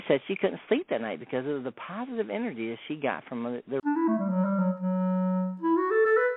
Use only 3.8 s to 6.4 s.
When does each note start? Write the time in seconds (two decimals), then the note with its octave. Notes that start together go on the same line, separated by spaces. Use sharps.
3.86 D4
3.96 E4
4.08 A3
4.19 G3
4.30 F#3
4.45 G3
4.59 F#3
4.80 F#3
5.62 E4
5.77 F#4
5.91 A4
6.06 A4
6.17 B4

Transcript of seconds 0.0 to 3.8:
said she couldn't sleep that night because of the positive energy that she got from the,